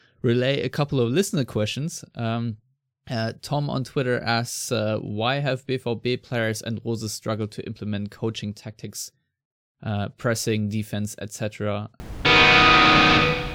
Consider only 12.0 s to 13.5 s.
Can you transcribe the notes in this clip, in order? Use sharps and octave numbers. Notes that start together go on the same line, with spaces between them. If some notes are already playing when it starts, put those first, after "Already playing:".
D#3 B3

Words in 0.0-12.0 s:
relay a couple of listener questions. Um, uh, Tom on Twitter asks, uh, why have BVB players and Rose struggled to implement coaching tactics, uh, pressing, defense, etc.?